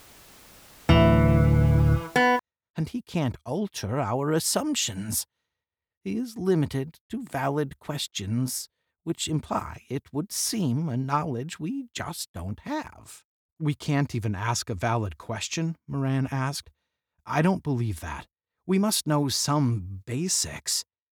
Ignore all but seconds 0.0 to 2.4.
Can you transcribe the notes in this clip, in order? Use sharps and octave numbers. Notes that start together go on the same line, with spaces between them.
D1 D2 E3
B3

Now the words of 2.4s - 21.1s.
And he can't alter our assumptions. He is limited to valid questions, which imply, it would seem, a knowledge we just don't have. We can't even ask a valid question? Moran asked. I don't believe that. We must know some basics.